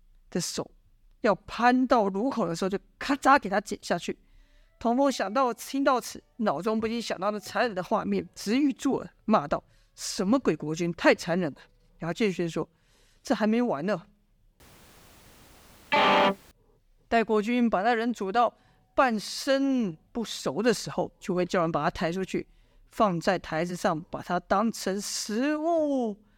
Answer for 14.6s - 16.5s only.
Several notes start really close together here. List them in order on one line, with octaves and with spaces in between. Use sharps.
D4 G#3 C4 B3 G3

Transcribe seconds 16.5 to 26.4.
待国君把那人煮到半生不熟的时候，就会叫人把他抬出去，放在台子上，把他当成食物。”